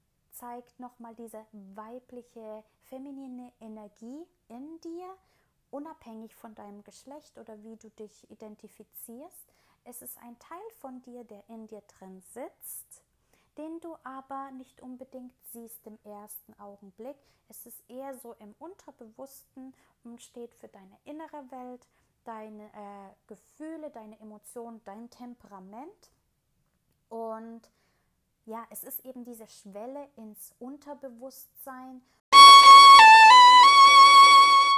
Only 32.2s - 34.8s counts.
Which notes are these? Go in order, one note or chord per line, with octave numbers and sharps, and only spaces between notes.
C#6
C#6
A5
B5
C#6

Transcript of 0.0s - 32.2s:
zeigt nochmal diese weibliche, feminine Energie in dir, unabhängig von deinem Geschlecht oder wie du dich identifizierst. Es ist ein Teil von dir, der in dir drin sitzt, den du aber nicht unbedingt siehst im ersten Augenblick. Es ist eher so im Unterbewussten und steht für deine innere Welt, deine äh, Gefühle, deine Emotionen, dein Temperament. Und ja, es ist eben diese Schwelle ins Unterbewusstsein